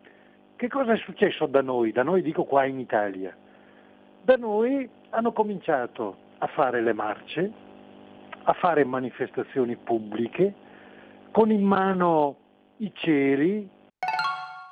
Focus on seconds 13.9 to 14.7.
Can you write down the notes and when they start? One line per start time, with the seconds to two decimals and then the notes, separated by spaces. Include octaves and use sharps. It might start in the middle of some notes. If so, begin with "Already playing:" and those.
14.03 F#5
14.08 A5
14.14 F#5
14.19 F6
14.24 C#6